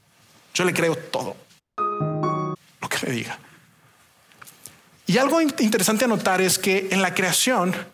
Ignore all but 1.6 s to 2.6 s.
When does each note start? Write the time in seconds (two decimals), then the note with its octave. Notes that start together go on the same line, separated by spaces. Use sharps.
1.78 G#3 D#6
2.00 D#3
2.23 F#3 C#6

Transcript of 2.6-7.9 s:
lo que me diga. Y algo interesante a notar es que en la creación